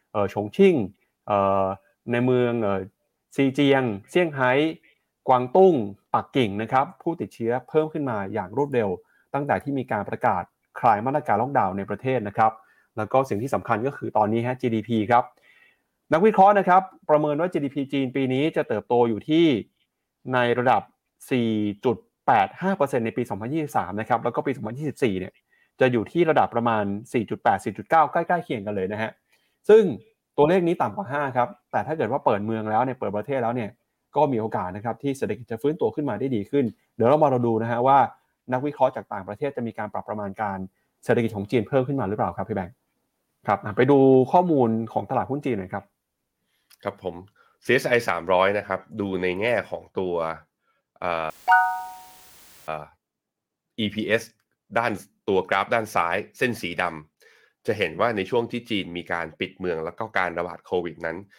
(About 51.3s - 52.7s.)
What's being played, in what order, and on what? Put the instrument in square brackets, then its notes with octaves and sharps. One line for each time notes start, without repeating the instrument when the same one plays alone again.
[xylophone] F#5 A#5 D#6 F#6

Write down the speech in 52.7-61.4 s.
EPS ด้านตัวกราฟด้านซ้ายเส้นสีดำจะเห็นว่าในช่วงที่จีนมีการปิดเมืองแล้วก็การระบาดโควิดนั้น